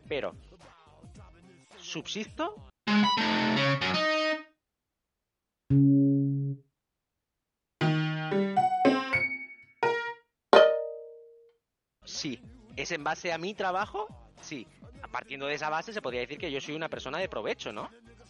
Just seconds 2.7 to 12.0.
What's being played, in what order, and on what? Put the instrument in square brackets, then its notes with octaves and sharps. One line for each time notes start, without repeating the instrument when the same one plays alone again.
[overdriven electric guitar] G#3
B5
A3 D#4
C#3
F#2
D#4
[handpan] C#3
[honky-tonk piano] D#3
G3
F#5
C4
C#7
A#4
[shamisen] A#4 D5 D#5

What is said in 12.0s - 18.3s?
Sí. ¿Es en base a mi trabajo? Sí. Partiendo de esa base se podría decir que yo soy una persona de provecho, ¿no?